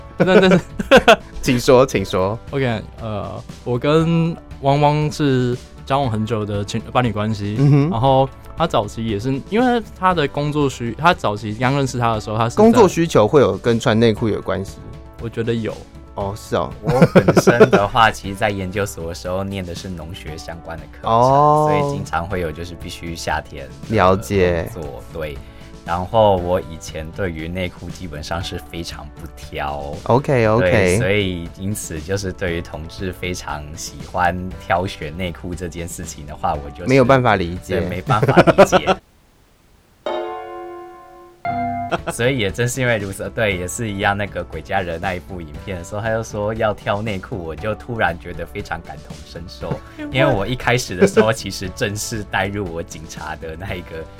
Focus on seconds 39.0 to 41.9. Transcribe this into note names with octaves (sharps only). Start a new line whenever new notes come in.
F4 A4 C#5 D#5 F#5
C2 G2 B3 F5 G5 C7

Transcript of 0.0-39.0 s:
那但是，请说，请说。OK，呃，我跟汪汪是交往很久的情伴侣关系。嗯哼。然后他早期也是因为他的工作需，他早期刚认识他的时候，他是工作需求会有跟穿内裤有关系。我觉得有。哦，是哦。我本身的话，其实，在研究所的时候念的是农学相关的课程，哦，所以经常会有就是必须夏天了解做对。然后我以前对于内裤基本上是非常不挑，OK OK，所以因此就是对于同志非常喜欢挑选内裤这件事情的话，我就没有办法理解，没办法理解。